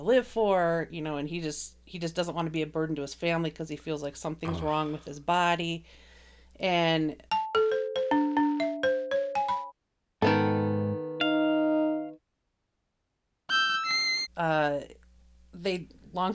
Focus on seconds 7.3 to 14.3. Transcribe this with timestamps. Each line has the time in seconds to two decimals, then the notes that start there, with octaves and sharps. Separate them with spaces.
7.32 A5
7.55 A4
7.72 C5
7.96 C5
8.11 D4
8.37 D4
8.60 E5
8.83 C5
9.11 C#5
9.35 G#5
9.48 B5
10.22 G#2 D#3 B3 A4
11.21 D#4 F5
13.50 E6 G6
13.87 C7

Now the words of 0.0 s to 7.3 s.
live for, you know, and he just he just doesn't want to be a burden to his family because he feels like something's wrong with his body. And